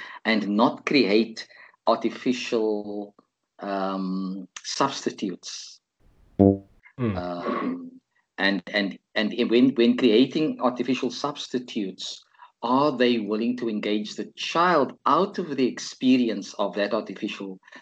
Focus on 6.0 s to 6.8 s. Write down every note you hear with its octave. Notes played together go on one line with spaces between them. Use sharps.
G2